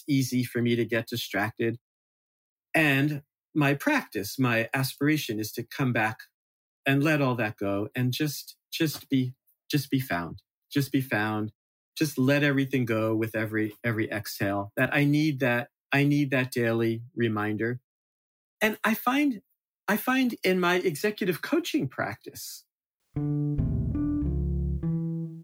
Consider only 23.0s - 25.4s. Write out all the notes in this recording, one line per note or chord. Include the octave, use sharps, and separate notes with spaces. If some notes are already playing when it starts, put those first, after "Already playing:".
D3
A#1 D#2 A2 C3
E1 D4
C#2 F3
E3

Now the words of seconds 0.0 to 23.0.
easy for me to get distracted. And my practice, my aspiration is to come back and let all that go and just, just be, just be found, just be found. Just let everything go with every, every exhale that I need that, I need that daily reminder. And I find, I find in my executive coaching practice,